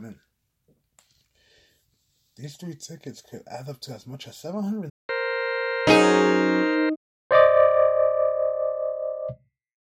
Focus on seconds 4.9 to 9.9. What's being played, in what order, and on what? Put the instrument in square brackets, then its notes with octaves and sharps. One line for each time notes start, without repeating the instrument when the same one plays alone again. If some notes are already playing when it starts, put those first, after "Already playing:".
[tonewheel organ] A#4 C5
[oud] F#3 C#4 G#4 [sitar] D#4
[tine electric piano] C5 D5 D#5 D6